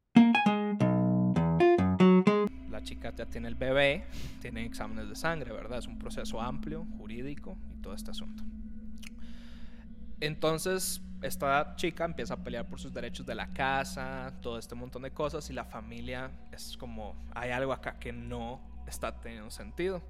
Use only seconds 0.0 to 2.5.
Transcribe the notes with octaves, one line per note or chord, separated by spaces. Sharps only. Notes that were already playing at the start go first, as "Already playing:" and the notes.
A#3
G#5
G#3
B1
E2
F4
F#2
F#3
G#3